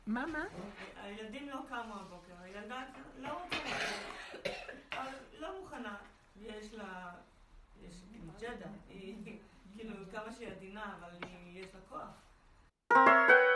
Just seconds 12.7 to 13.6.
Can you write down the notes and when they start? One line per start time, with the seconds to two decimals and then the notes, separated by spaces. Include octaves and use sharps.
12.90 C4 A#4
13.06 C#5 E5 C6
13.28 B4 F#5 G5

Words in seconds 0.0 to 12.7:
מה, מה? הילדים לא קמו הבוקר, הילדה לא רוצה לא מוכנה. יש לה... יש ג'דה, היא כאילו כמה שהיא עדינה, אבל יש לה כוח.